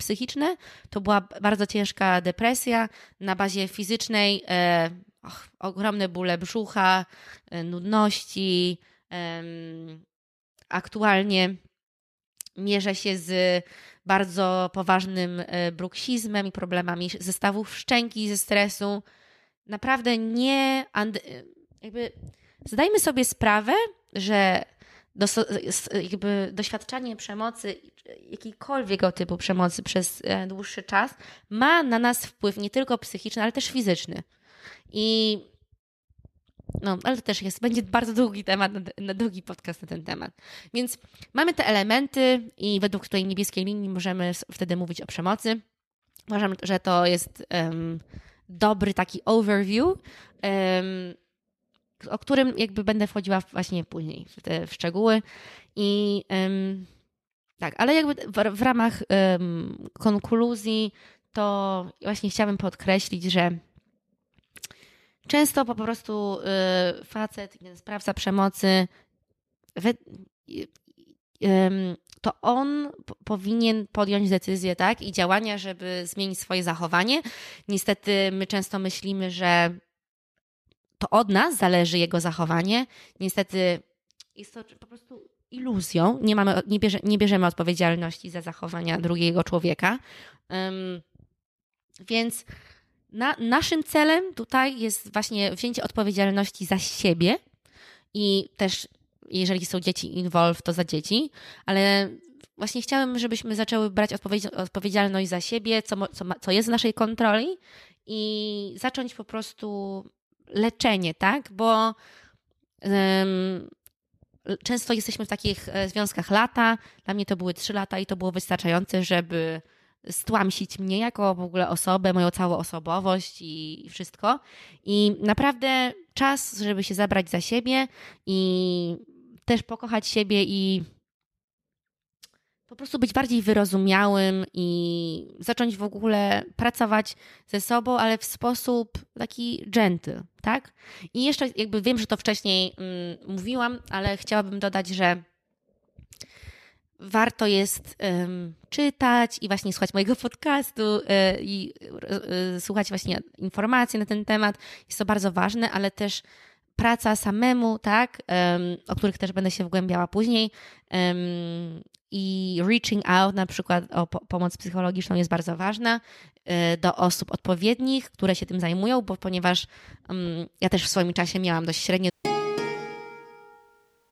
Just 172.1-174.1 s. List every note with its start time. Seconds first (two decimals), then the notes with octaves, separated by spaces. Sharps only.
172.25 G#4
172.58 A#4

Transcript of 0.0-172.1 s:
psychiczne, to była bardzo ciężka depresja na bazie fizycznej, e, och, ogromne bóle brzucha, e, nudności, aktualnie mierzę się z bardzo poważnym e, bruksizmem i problemami zestawów szczęki, ze stresu. Naprawdę nie, jakby zdajmy sobie sprawę, że jakby doświadczanie przemocy, jakiejkolwiek typu przemocy przez e, dłuższy czas ma na nas wpływ nie tylko psychiczny, ale też fizyczny. I no, ale to też jest, będzie bardzo długi temat, na, długi podcast na ten temat. Więc mamy te elementy i według tej niebieskiej linii możemy wtedy mówić o przemocy. Uważam, że to jest um, dobry taki overview. Um, o którym jakby będę wchodziła właśnie później w te w szczegóły. I um, tak, ale jakby w, w ramach konkluzji to właśnie chciałabym podkreślić, że często po prostu y, facet, sprawca przemocy, y, y, to on powinien podjąć decyzję, tak, i działania, żeby zmienić swoje zachowanie. Niestety my często myślimy, że to od nas zależy jego zachowanie. Niestety jest to po prostu iluzją. Nie, mamy, nie, bierze, nie bierzemy odpowiedzialności za zachowania drugiego człowieka. Um, więc na, naszym celem tutaj jest właśnie wzięcie odpowiedzialności za siebie i też, jeżeli są dzieci involved, to za dzieci, ale właśnie chciałem, żebyśmy zaczęły brać odpowiedzialność za siebie, co, co, co jest w naszej kontroli i zacząć po prostu leczenie, tak? Bo um, często jesteśmy w takich e, związkach lata. Dla mnie to były trzy lata i to było wystarczające, żeby stłamsić mnie jako w ogóle osobę, moją całą osobowość i, wszystko. I naprawdę czas, żeby się zabrać za siebie i też pokochać siebie i po prostu być bardziej wyrozumiałym i zacząć w ogóle pracować ze sobą, ale w sposób taki gentle, tak? I jeszcze jakby wiem, że to wcześniej mm, mówiłam, ale chciałabym dodać, że warto jest um, czytać i właśnie słuchać mojego podcastu y, i y, y, słuchać właśnie informacji na ten temat. Jest to bardzo ważne, ale też praca samemu, tak, um, o których też będę się wgłębiała później, um, i reaching out, na przykład o pomoc psychologiczną, jest bardzo ważna y, do osób odpowiednich, które się tym zajmują, bo ponieważ um, ja też w swoim czasie miałam dość średnie